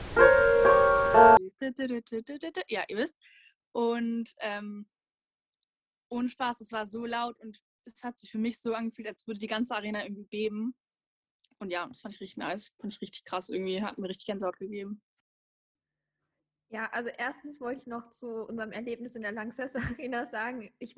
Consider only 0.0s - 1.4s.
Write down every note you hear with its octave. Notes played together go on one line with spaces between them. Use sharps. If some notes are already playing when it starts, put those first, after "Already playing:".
A#4 C5 C#5
G4 C#5 C#6
A3 A#3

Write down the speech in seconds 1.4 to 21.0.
dieses ja, ihr wisst. Und ähm, ohne Spaß, das war so laut und es hat sich für mich so angefühlt, als würde die ganze Arena irgendwie beben. Und ja, das fand ich richtig nice, fand ich richtig krass. Irgendwie hat mir richtig Gänsehaut gegeben. Ja, also erstens wollte ich noch zu unserem Erlebnis in der Langsess Arena sagen, ich